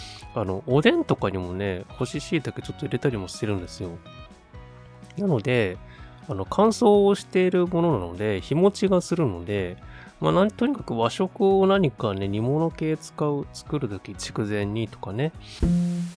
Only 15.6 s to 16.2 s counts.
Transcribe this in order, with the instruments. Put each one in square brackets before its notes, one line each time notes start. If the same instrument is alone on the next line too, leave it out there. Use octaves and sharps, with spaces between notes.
[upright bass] F3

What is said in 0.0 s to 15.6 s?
あの、おでんとかにもね、干し椎茸ちょっと入れたりもしてるんですよ。なので、あの、乾燥をしているものなので、日持ちがするので、まあ、なんとにかく和食を何かね、煮物系使う、作るとき、筑前煮とかね。